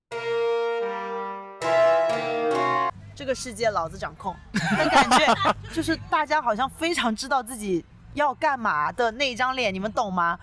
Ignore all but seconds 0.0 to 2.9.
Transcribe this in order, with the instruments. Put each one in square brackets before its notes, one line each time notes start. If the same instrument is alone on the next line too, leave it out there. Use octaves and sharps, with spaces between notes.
[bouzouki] A#3 [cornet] A#4
[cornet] G3
[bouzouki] E3 F4 [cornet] E5
[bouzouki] D#3 A#3
[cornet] C#4 [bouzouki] F4 F#4